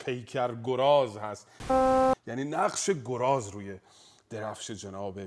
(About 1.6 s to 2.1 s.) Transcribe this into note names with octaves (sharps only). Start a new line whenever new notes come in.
C4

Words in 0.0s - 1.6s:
پیکر گراز هست.